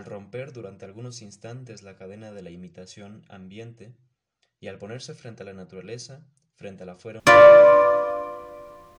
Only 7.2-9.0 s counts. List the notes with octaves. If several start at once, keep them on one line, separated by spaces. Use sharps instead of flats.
F4 B4 D5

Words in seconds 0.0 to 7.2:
romper durante algunos instantes la cadena de la imitación ambiente y al ponerse frente a la naturaleza, frente al afuera